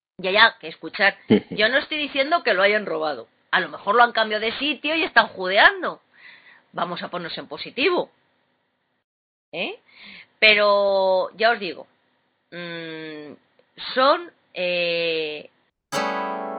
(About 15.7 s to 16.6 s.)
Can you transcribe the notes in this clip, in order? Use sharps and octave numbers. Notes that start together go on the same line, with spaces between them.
G3 A3 B3 C#4 E4 G#4